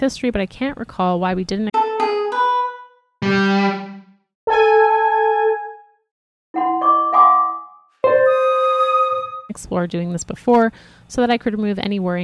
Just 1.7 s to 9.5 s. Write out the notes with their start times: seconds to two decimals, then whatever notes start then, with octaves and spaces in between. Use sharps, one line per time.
1.74 A4
2.00 G#4
2.32 B4
3.22 G3
4.47 A4 G#5
6.54 E4 F#5 C6
6.81 D#5 C#6 D6
7.13 F5 F#5 G#5 C6 D6 D#6
8.04 C5 D5
8.26 D#6